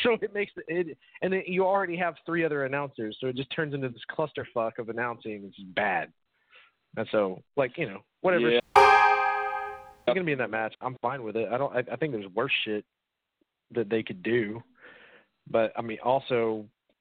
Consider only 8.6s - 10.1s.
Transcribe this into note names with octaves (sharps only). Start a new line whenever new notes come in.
G#4 C5 G5 G#5 A#5 D6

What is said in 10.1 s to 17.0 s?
she's gonna be in that match, I'm fine with it. I don't. I, I think there's worse shit that they could do, but I mean, also